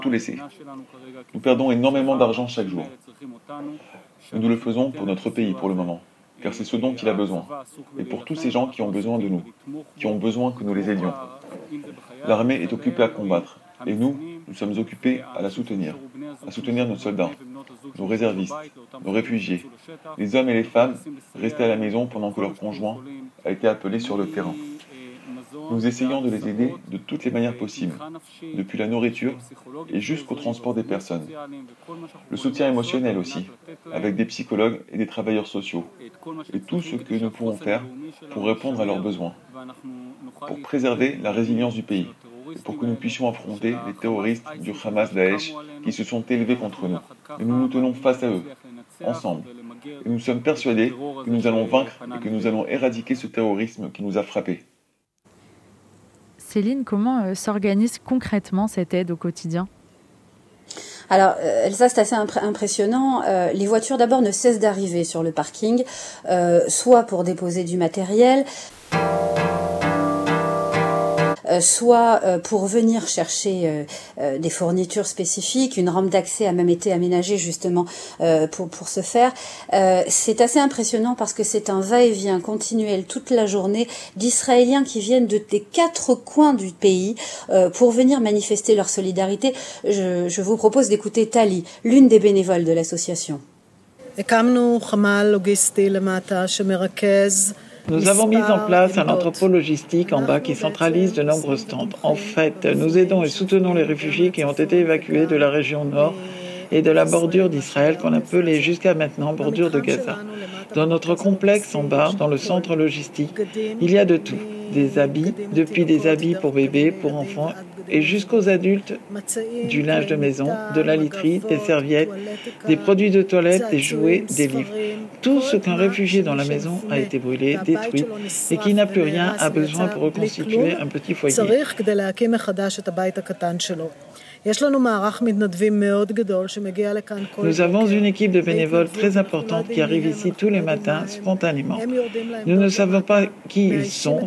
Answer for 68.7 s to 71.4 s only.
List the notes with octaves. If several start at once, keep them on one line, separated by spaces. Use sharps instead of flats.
F2 E3 G3 A#3
F2 E3 G3 A#3
G2 E3 G3 A#3 D4
G2 E3 G3 A#3 D4
E3 G3 A#3 D4 F4
E3 G3 A#3 D4